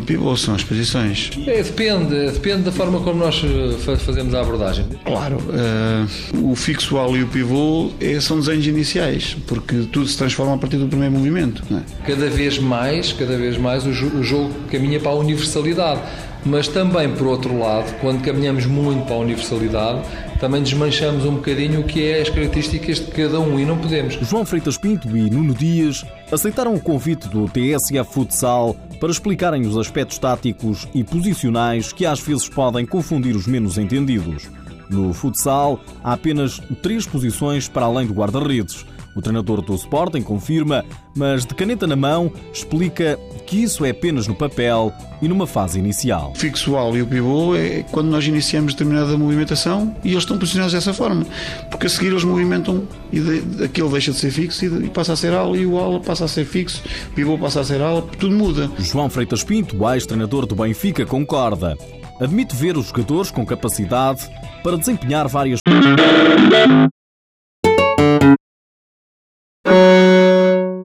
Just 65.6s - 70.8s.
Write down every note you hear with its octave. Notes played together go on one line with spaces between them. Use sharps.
F3 D4
C#3 C#4
D#4 E4 A#4 B4 D5 E5
G#3 B3 D#4 E4
F#4 A4 C#5 E5
D#3 C4
A4
C#5
D3
C#3
F#3 C#5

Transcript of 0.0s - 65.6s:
pivô, são as posições. É, depende, depende da forma como nós eh, fazemos a abordagem. Claro, uh, o fixo e o pivô é, são desenhos iniciais, porque tudo se transforma a partir do primeiro movimento. É? Cada vez mais, cada vez mais o, o jogo caminha para a universalidade mas também, por outro lado, quando caminhamos muito para a universalidade, também desmanchamos um bocadinho o que é as características de cada um e não podemos. João Freitas Pinto e Nuno Dias aceitaram o convite do TSF Futsal para explicarem os aspectos táticos e posicionais que às vezes podem confundir os menos entendidos. No futsal, há apenas três posições para além do guarda-redes. O treinador do Sporting confirma, mas de caneta na mão explica que isso é apenas no papel e numa fase inicial. O fixual e o pivô é quando nós iniciamos determinada movimentação e eles estão posicionados dessa forma, porque a seguir eles movimentam e de, aquele deixa de ser fixo e, e passa a ser ala e o ala passa a ser fixo, o pivô passa a ser ala, tudo muda. João Freitas Pinto, ex-treinador do Benfica, concorda. Admite ver os jogadores com capacidade para desempenhar várias